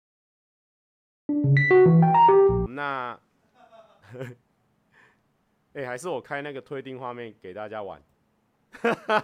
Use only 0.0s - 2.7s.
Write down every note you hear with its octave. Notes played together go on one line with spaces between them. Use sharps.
D4
C#3
B6
F#4
E3
G5
A#5
G4
A#1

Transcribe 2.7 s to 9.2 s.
那，哎、还是我开那个退订画面给大家玩，